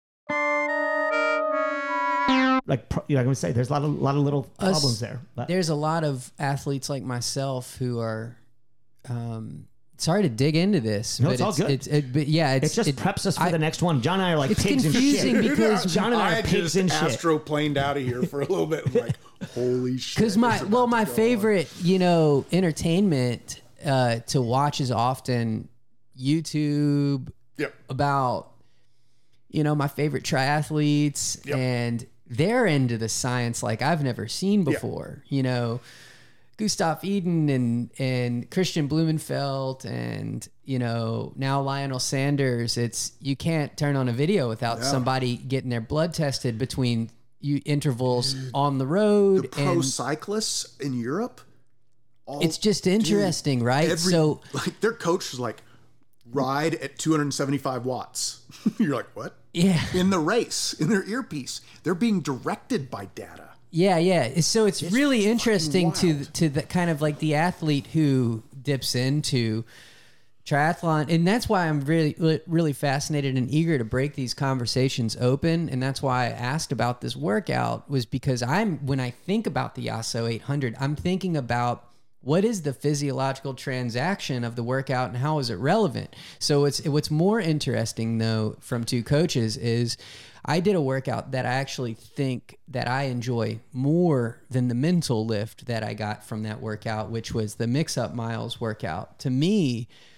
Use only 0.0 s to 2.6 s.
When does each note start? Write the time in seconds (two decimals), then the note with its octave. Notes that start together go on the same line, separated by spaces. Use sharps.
0.30 D4 D5 C6
0.69 D#5 A#5
1.11 A#4
1.48 C#4
1.90 B5
2.28 C4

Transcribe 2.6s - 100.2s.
Like pro- you know, I'm going to say there's a lot of lot of little Us- problems there. But there's a lot of athletes like myself who are um sorry to dig into this No, but it's all good. it's it, but yeah it it's just it- preps us for I- the next one. John and I are like It's pigs confusing in shit. because John and I, are pigs just in shit. astroplaned out of here for a little bit. I'm like, holy shit! because my well my to go on. favorite you know entertainment uh to watch is often youtube Yep. about you know my favorite triathletes Yep. and they're into the science like I've never seen before. You know, Gustav Iden and and Kristian Blummenfelt and you know now Lionel Sanders. It's you can't turn on a video without somebody getting their blood tested between you intervals on the road The Pro and cyclists in Europe. All, it's just interesting, right? every, so like their coach was like, ride at 275 watts. You're like, what? yeah, In the race, in their earpiece, they're being directed by data. Yeah, yeah. So it's, really interesting to to the kind of like the athlete who dips into triathlon and that's why i'm really really fascinated and eager to break these conversations open and that's why i asked about this workout was because i'm when i think about the yasso 800 i'm thinking about what is the physiological transaction of the workout and how is it relevant so it's what's more interesting though from two coaches is i did a workout that i actually think that i enjoy more than the mental lift that i got from that workout which was the mix up miles workout to me